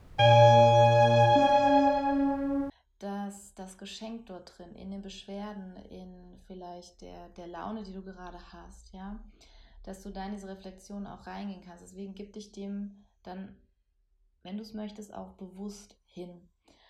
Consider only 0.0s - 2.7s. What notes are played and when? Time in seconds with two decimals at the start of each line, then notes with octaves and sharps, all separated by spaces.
0.19 A#2 D5 G#5
1.35 C#4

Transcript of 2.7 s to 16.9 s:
dass das Geschenk dort drin, in den Beschwerden, in vielleicht der, der Laune, die du gerade hast, ja, dass du da in diese Reflexion auch reingehen kannst. Deswegen gib dich dem dann, wenn du es möchtest, auch bewusst hin.